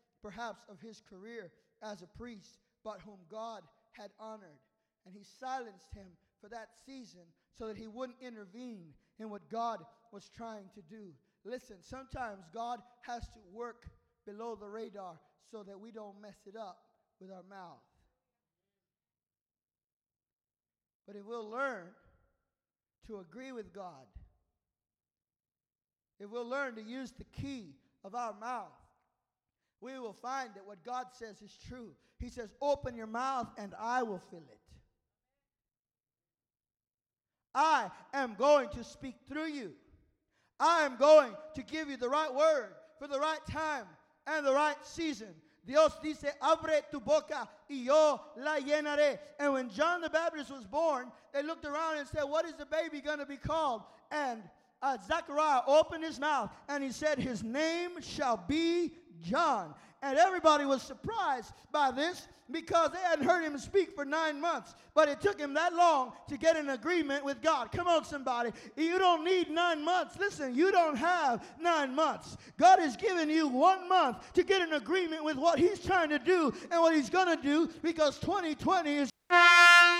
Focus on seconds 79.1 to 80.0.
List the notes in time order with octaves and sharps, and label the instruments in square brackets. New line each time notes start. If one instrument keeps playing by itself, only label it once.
[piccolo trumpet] F4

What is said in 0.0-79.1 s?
perhaps, of his career as a priest, but whom God had honored. And he silenced him for that season so that he wouldn't intervene in what God was trying to do. Listen, sometimes God has to work below the radar so that we don't mess it up with our mouth. But if we'll learn to agree with God, if we'll learn to use the key of our mouth, we will find that what God says is true. He says, Open your mouth and I will fill it. I am going to speak through you. I am going to give you the right word for the right time and the right season. Dios dice, abre tu boca y yo la llenaré. And when John the Baptist was born, they looked around and said, What is the baby going to be called? And uh, Zechariah opened his mouth and he said, His name shall be John. And everybody was surprised by this because they hadn't heard him speak for nine months. But it took him that long to get an agreement with God. Come on, somebody. You don't need nine months. Listen, you don't have nine months. God has given you one month to get an agreement with what He's trying to do and what He's going to do because 2020 is